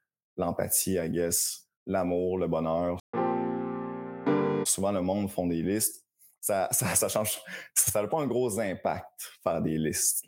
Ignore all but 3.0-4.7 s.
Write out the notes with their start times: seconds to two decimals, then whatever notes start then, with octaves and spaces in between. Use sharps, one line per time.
3.13 A#2 F3 C4 G4
4.26 G2 D3 G3 A#3